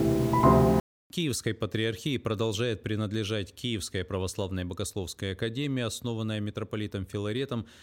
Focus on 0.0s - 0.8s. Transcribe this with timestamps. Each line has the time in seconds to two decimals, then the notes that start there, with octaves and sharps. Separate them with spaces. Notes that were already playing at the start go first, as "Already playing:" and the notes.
Already playing: E1 D2 C3 E3
0.33 B5
0.43 D2 C3 F3 C6